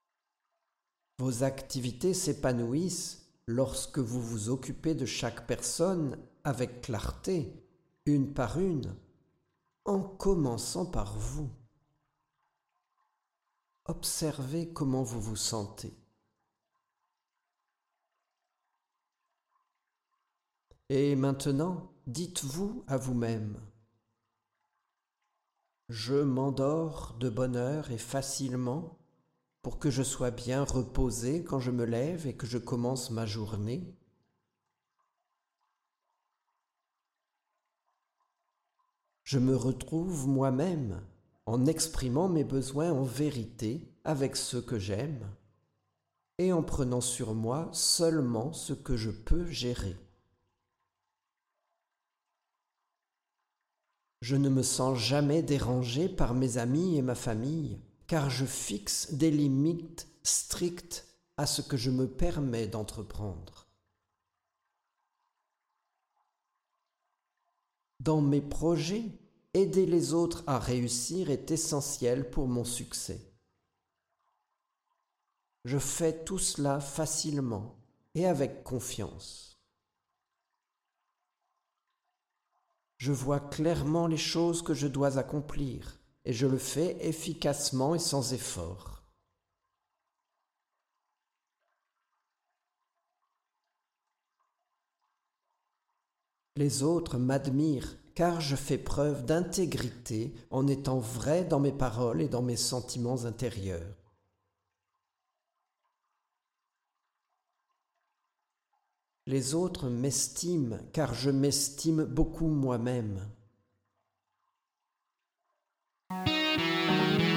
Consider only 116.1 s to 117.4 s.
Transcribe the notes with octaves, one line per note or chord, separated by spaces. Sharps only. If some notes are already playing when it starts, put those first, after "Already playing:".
Already playing: F#3
D#4
E3
D#3 F#3
F#3
G#3
E3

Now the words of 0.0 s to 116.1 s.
Vos activités s'épanouissent lorsque vous vous occupez de chaque personne avec clarté, une par une, en commençant par vous. Observez comment vous vous sentez. Et maintenant, dites-vous à vous-même, je m'endors de bonne heure et facilement pour que je sois bien reposé quand je me lève et que je commence ma journée. Je me retrouve moi-même en exprimant mes besoins en vérité avec ceux que j'aime et en prenant sur moi seulement ce que je peux gérer. Je ne me sens jamais dérangé par mes amis et ma famille, car je fixe des limites strictes à ce que je me permets d'entreprendre. Dans mes projets, aider les autres à réussir est essentiel pour mon succès. Je fais tout cela facilement et avec confiance. Je vois clairement les choses que je dois accomplir, et je le fais efficacement et sans effort. Les autres m'admirent car je fais preuve d'intégrité en étant vrai dans mes paroles et dans mes sentiments intérieurs. Les autres m'estiment car je m'estime beaucoup moi-même.